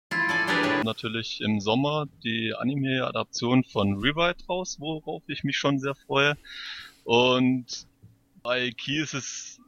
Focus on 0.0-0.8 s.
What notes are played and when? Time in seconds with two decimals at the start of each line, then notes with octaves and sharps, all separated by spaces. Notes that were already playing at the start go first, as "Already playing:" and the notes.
0.11 E4 F4
0.29 A4 D5 G#5
0.47 D4 G4 G#4 A#4 B4 D5
0.63 A2 C3 D4 C#5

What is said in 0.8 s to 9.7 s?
natürlich im Sommer die Anime-Adaption von Rewrite raus, worauf ich mich schon sehr freue. Und bei Key ist es,